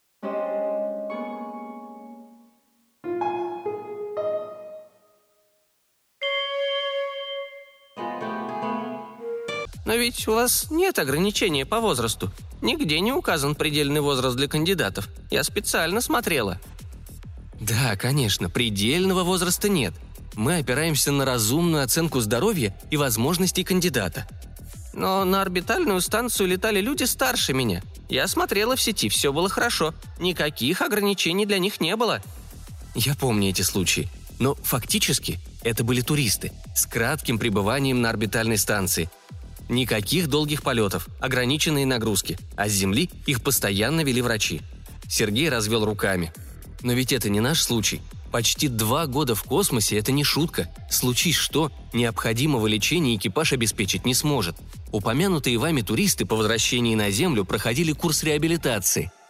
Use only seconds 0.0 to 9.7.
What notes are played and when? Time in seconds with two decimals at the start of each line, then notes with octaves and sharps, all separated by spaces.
0.22 G#3 C#4 D4 G4 C5 D#5
1.10 A#3 B3 G#4 C#6
3.04 F4
3.21 G#5
3.65 G#4
4.17 D#5
6.22 C#5 C7 G7
7.97 F3 G#3 B3 D#5
8.21 A3 B3 G4
8.49 G#4
8.62 A3 B3 F5
9.20 A#4
9.48 D5